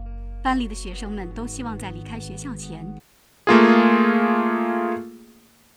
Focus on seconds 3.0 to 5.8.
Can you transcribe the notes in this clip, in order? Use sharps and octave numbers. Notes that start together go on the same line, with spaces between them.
A3 A#3 F4 G#4